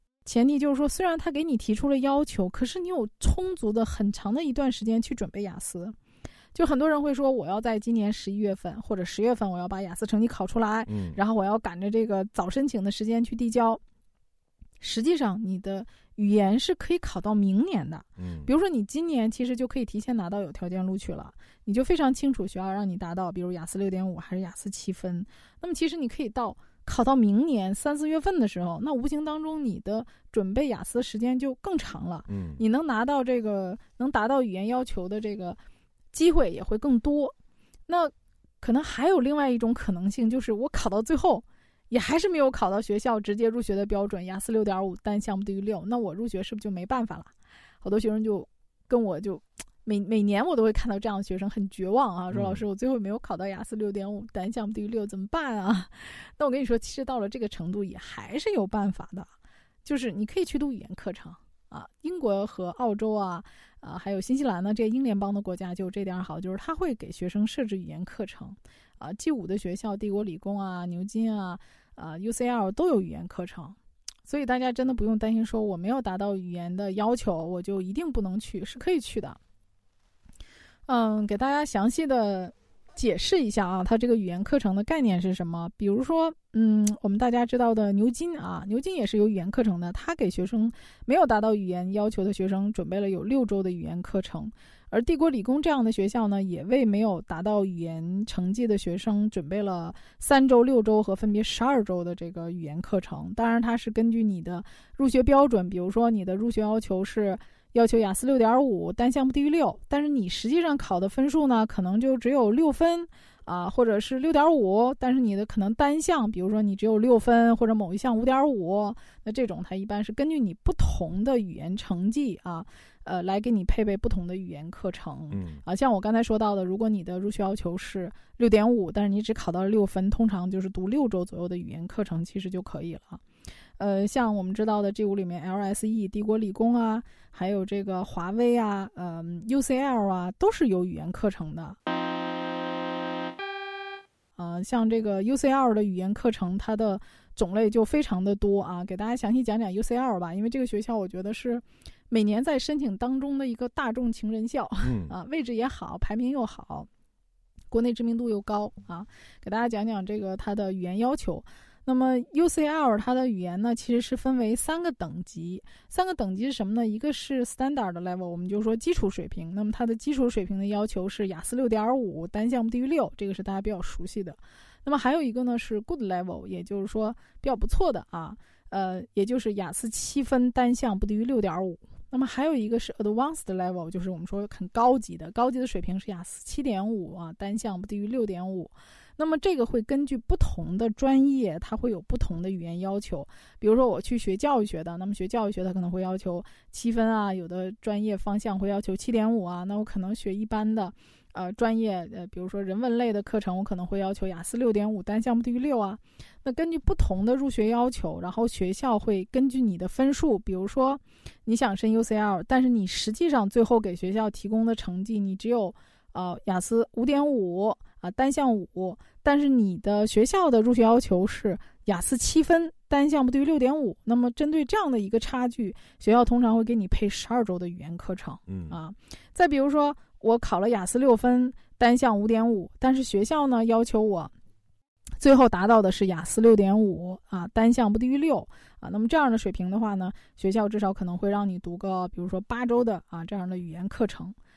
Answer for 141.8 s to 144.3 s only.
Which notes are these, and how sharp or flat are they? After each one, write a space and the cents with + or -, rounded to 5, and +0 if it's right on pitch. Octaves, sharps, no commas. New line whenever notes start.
F3 +0 C4 +0 D#4 +10
G4 +0 G5 +35